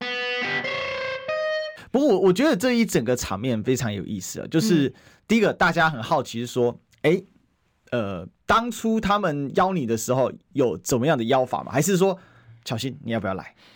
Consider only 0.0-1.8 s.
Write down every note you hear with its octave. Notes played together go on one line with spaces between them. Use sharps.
B3
B3 G4
C5 C#5
D#5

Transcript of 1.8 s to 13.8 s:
不过我我觉得这一整个场面非常有意思啊，就是、嗯、第一个大家很好奇是说，哎，呃，当初他们邀你的时候有怎么样的邀法吗？还是说巧心你要不要来？